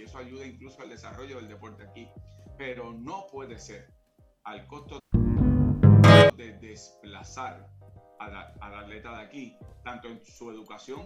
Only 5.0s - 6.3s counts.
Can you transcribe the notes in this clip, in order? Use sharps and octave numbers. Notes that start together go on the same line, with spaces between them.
A1 G2 A#2
G1 C#2 B3
G#2 D3 E3 G3
E2 G#3